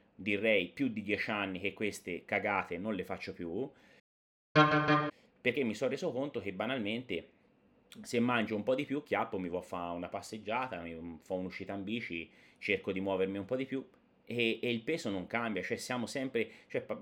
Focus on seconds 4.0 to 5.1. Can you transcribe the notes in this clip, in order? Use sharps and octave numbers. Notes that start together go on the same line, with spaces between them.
D3
D3
D3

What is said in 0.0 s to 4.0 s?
direi più di dieci anni che queste cagate non le faccio più,